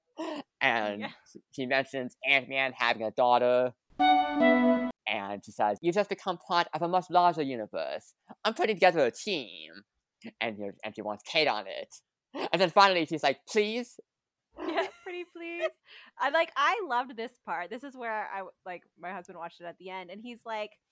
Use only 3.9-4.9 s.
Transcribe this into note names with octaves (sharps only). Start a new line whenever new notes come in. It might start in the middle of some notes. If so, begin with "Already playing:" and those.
D4 F#5
B3 E5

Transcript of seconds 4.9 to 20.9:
and she says, "You just become part of a much larger universe. I'm putting together a team." And you know, and she wants Kate on it. And then finally, she's like, "Please." yeah, pretty please. I like I loved this part. This is where I like my husband watched it at the end and he's like